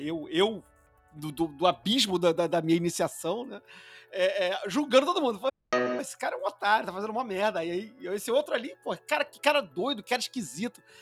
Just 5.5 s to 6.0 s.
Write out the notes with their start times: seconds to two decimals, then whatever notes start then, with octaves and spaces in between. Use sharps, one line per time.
5.73 B2 D#5